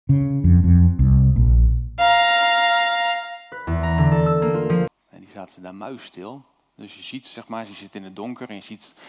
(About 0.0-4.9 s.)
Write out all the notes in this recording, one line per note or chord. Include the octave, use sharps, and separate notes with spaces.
C#3
F2
F2
C2
A#1
F5 A#5
B4
E2
A#5
D3
A4
E6
A#3
F4
F3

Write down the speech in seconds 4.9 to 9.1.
En die zaten daar muisstil. Dus je ziet, zeg maar, je zit in het donker en je ziet